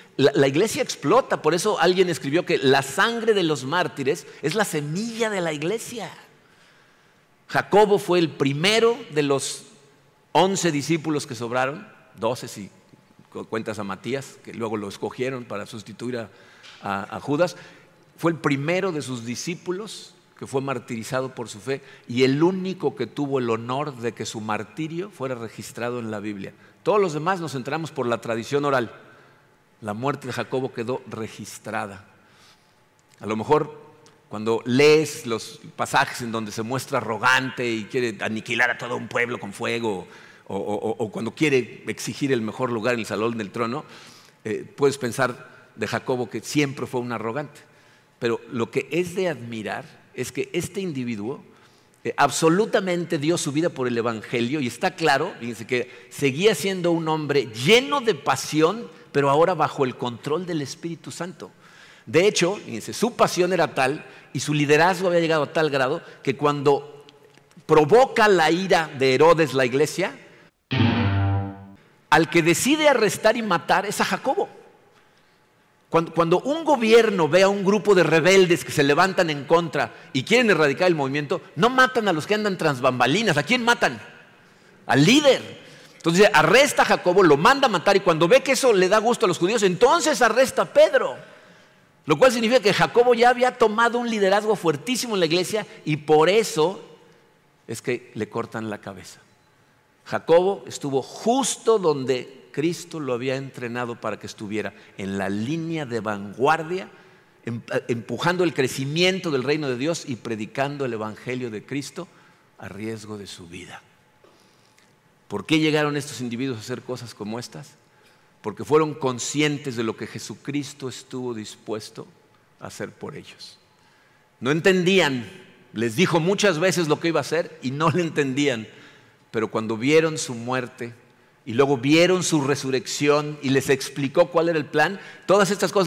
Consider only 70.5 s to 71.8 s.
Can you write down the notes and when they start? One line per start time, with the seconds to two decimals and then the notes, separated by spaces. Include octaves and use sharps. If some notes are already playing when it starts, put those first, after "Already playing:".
70.72 C3
70.78 A2
70.84 A#2
70.90 F2
70.96 G2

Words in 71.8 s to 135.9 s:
al que decide arrestar y matar es a Jacobo. Cuando, un gobierno ve a un grupo de rebeldes que se levantan en contra y quieren erradicar el movimiento, no matan a los que andan tras bambalinas. ¿A quién matan? Al líder. Entonces arresta a Jacobo, lo manda a matar y cuando ve que eso le da gusto a los judíos, entonces arresta a Pedro. Lo cual significa que Jacobo ya había tomado un liderazgo fuertísimo en la iglesia y por eso es que le cortan la cabeza. Jacobo estuvo justo donde Cristo lo había entrenado para que estuviera, en la línea de vanguardia, em, empujando el crecimiento del reino de Dios y predicando el Evangelio de Cristo a riesgo de su vida. ¿Por qué llegaron estos individuos a hacer cosas como estas? Porque fueron conscientes de lo que Jesucristo estuvo dispuesto a hacer por ellos. No entendían, les dijo muchas veces lo que iba a hacer y no le entendían pero cuando vieron su muerte y luego vieron su resurrección y les explicó cuál era el plan, todas estas cosas